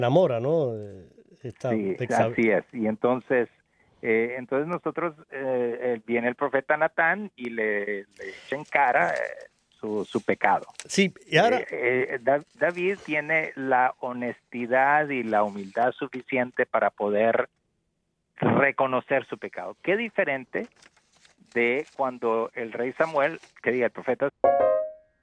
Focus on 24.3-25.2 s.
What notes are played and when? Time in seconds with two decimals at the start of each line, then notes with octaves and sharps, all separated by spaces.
24.44 C#5 F5
24.60 C5 D#5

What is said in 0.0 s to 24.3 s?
enamora, ¿no? Eh, sí, así es. Y entonces, entonces nosotros, viene el profeta Natán y le, le echa en cara su, pecado. Sí, y ahora... Eh, eh, David tiene la honestidad y la humildad suficiente para poder reconocer su pecado. Qué diferente de cuando el rey Samuel, que diga el profeta